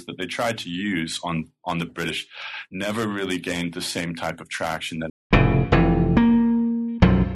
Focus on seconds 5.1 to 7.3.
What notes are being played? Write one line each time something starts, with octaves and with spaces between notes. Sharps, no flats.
F1 A2 C#3
F1 C3 E3
A#3
B1 F#2 F3